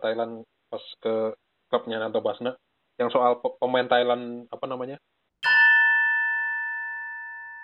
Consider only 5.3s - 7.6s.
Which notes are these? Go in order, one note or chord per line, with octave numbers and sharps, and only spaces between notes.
A#5 B5 F#6 A6 E7 G7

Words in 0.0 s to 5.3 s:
Thailand pas ke klubnya Nanto Basna yang soal pe- pemain Thailand apa namanya